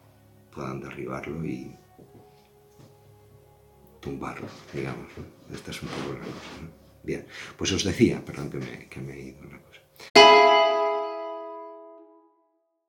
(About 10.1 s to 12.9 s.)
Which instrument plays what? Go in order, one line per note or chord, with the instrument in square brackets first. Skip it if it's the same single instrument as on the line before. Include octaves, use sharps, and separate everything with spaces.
[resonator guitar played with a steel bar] E4 G#4 [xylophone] F5 G#5 B5